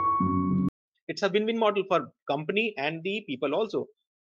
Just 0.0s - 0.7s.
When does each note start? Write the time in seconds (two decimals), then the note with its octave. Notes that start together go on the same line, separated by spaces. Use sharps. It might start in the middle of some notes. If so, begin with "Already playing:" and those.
Already playing: C#6
0.20 F#2
0.50 C#3